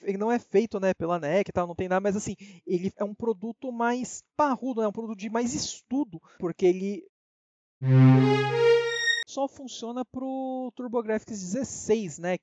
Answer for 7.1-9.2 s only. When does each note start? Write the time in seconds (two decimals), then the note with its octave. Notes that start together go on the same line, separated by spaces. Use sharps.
7.81 C3
8.12 G#4
8.48 A#4
8.82 A#6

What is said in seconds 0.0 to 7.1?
Ele não é feito, né, pela NEC e tal, não tem nada, mas assim, ele é um produto mais parrudo, é né, um produto de mais estudo, porque ele